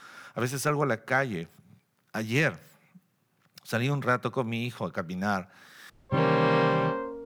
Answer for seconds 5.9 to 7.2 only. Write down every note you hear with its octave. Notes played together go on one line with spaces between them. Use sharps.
C3 D#3 E3 G3 A#3 C#4 C5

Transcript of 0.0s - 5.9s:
A veces salgo a la calle. Ayer salí un rato con mi hijo a caminar